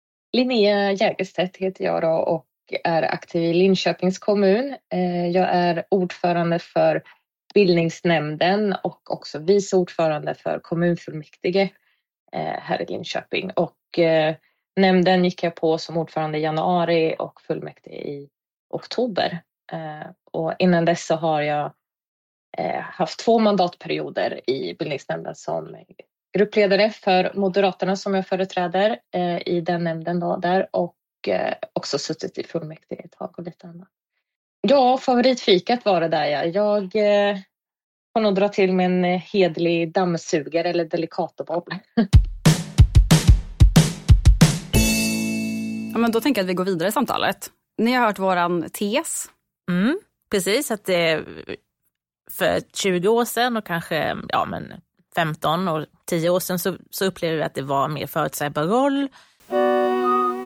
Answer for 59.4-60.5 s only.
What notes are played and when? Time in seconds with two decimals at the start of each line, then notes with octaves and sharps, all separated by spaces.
59.51 B3 F#4 D5
60.03 D#6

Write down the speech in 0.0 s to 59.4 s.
Linnea Jägerstedt heter jag då och är aktiv i Linköpings kommun. Eh, jag är ordförande för bildningsnämnden och också vice ordförande för kommunfullmäktige Eh, här i Linköping. Och eh, nämnden gick jag på som ordförande i januari och fullmäktige i oktober. Eh, och innan dess så har jag eh, haft två mandatperioder i bildningsnämnden som gruppledare för Moderaterna som jag företräder i den nämnden då där och också suttit i fullmäktige ett tag och lite annat. Ja, favoritfikat var det där ja. Jag får nog dra till med en hedlig dammsugare eller delicatoboll. ja, men då tänker jag att vi går vidare i samtalet. Ni har hört våran tes. Mm, precis, att det för 20 år sedan och kanske ja, men 15 och 10 år sedan så, så upplevde vi att det var mer förutsägbar roll